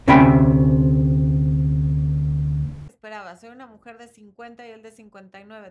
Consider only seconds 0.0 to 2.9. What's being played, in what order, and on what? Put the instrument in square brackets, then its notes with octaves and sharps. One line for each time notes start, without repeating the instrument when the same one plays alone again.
[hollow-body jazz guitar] D2 C3 C#4 E5 G5 B5